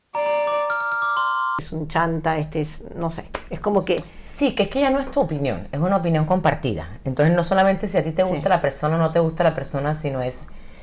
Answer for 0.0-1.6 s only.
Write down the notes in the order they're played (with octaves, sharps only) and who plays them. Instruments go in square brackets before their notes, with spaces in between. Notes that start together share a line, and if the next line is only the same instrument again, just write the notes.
[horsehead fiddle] D5 [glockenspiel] A#5
[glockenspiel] A#5
D6
F6
F6
F6
D6
C6